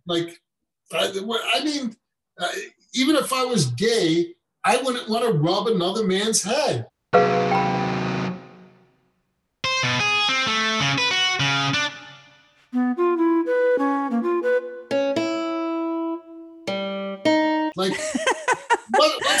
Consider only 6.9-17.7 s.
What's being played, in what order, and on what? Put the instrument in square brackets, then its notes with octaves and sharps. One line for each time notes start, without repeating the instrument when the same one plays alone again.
[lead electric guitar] C3 F#3 [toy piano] G#4 B4 F5
[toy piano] G5 B5
[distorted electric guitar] C5
B2
G#4
C4
A3
C#3
B4
F#4
C#3
D4
[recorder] B3
F4
E4
B4
C#4
A#3
F4
B4
[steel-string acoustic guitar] C#4
E4
G3
D#4